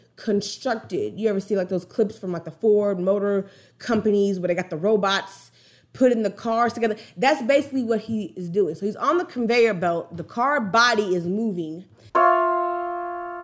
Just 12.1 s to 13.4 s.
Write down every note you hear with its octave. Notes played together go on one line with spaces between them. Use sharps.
F4 C#5 E5 F5